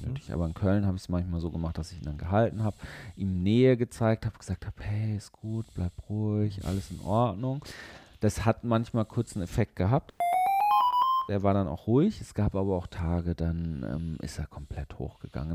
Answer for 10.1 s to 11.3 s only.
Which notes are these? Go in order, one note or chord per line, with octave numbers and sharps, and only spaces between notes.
F5
F#5
G5
G#5
C6
B5
B5
C6